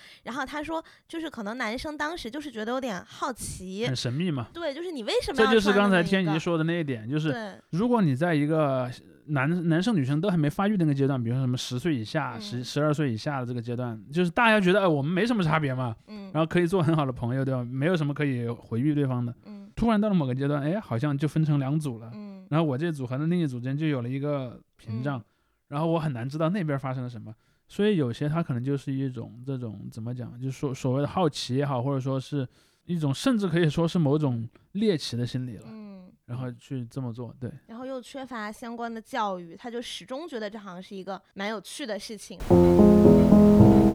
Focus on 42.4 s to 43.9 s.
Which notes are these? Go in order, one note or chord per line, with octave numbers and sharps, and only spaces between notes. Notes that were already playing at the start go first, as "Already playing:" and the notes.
F2
G#3
E2
G#3
C2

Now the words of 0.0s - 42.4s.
然后他说就是可能男生当时就是觉得有点好奇很，神秘嘛。对，就是你为什么这就是刚才天怡说的那一点，就是，如果你在一个男男生女生都还没发育的那个阶段，比如说什么十岁以下、嗯十十二岁以下的这个阶段，就是大家觉得哎我们没什么差别嘛，嗯然后可以做很好的朋友，对吧？没有什么可以回避对方的。嗯突然到了某个阶段，哎，好像就分成两组了，嗯然后我这组和另一组之间就有了一个屏障，然后我很难知道那边发生了什么。所以有些他可能就是一种这种怎么讲，就是说所谓的好奇也好，或者说是一种甚至可以说是某种猎奇的心理了，嗯，然后去这么做，对。然后又缺乏相关的教育，他就始终觉得这好像是一个蛮有趣的事情。